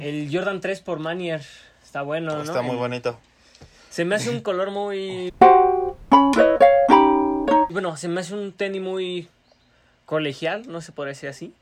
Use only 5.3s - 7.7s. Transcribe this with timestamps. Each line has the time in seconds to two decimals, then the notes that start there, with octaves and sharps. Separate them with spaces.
5.41 F#4 G4 C5 F#5
6.12 C#4 B5
6.36 E4 B4 C#5 D#5
6.60 C#5 F5
6.88 C#4 D#4 G4 B5
7.48 D#4 C#5